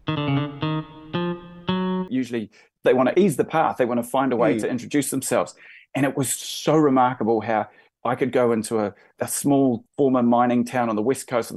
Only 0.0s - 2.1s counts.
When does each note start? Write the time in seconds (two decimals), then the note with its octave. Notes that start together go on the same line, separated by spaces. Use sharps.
0.08 D#3
0.17 D3
0.28 C#3
0.37 D3
0.62 D#3
1.15 F3
1.69 F#3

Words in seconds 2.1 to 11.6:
usually they want to ease the path. They want to find a way mm. to introduce themselves. And it was so remarkable how I could go into a, a small former mining town on the west coast of